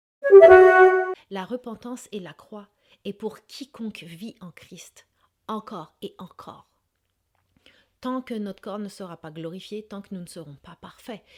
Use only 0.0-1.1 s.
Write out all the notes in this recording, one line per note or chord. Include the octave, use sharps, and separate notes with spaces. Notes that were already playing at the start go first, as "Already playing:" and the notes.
C#5
G4
E5
F#4